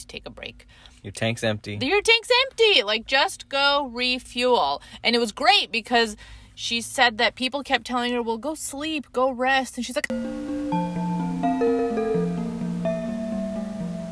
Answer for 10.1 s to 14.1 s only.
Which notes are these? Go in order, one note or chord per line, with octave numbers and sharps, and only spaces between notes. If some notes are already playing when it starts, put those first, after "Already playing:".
Already playing: A#3 C5
D4
D4
F3 A5
F3
C4
C4 F5
A#4
C4
A#4
A3
A4
F3
A#3
F3
A#3 E5
G3
G3
A3
F3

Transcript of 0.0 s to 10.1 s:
to take a break. Your tank's empty. Your tank's empty. Like, just go refuel. And it was great because she said that people kept telling her, well, go sleep, go rest. And she's like,